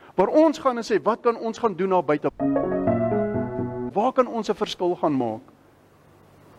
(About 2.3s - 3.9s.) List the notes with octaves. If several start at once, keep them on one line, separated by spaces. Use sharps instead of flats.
C#3 D#5
C#5
F#3
D#5
A#2 E5
G#3
B2
B2